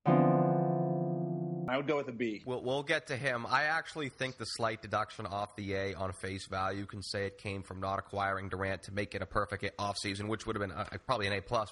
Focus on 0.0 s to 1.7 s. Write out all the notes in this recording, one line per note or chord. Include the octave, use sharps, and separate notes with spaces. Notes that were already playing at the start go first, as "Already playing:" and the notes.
D3 E3 F3 B3 C4 D4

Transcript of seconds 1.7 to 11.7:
I would go with a B. We'll, we'll get to him. I actually think the slight deduction off the A on face value can say it came from not acquiring Durant to make it a perfect offseason, which would have been uh, probably an A plus.